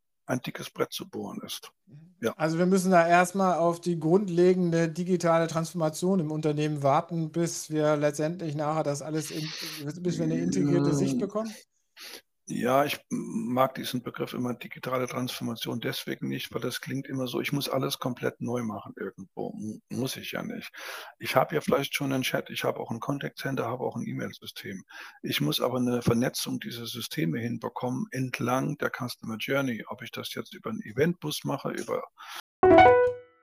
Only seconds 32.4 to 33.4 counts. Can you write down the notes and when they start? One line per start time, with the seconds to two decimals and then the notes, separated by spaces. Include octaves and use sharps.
32.63 F#4
32.70 E4
32.78 F#5
32.85 B4